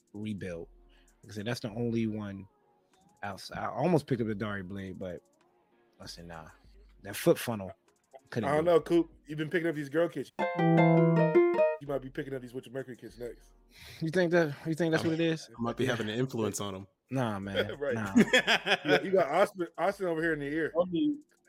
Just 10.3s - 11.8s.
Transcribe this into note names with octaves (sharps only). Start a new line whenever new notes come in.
C5 F5 A5
E3 G4
C5 F5 A5
F4
A#4 D#5
F4
A#4 D#5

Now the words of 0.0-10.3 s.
rebuild. Like I said, that's the only one outside. I almost picked up the Darilbalde, but I said nah. That foot funnel. I don't do it. know, Coop. You've been picking up these girl kits.